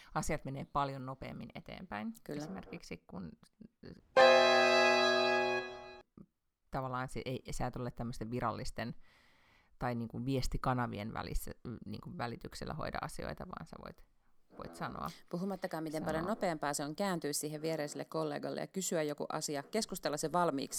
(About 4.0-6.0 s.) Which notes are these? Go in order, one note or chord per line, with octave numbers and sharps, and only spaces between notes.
B2 C5 E5 G5 G#5 D#6 A6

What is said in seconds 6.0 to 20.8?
tavallaan se ei, sä et ole tämmöisten virallisten tai niin kuin viestikanavien välissä, niin kuin välityksellä hoida asioita, vaan sä voit voit sanoa. Puhumattakaan, miten sanoa. paljon nopeampaa se on kääntyä siihen viereiselle kollegalle ja kysyä joku asia, keskustella se valmiiksi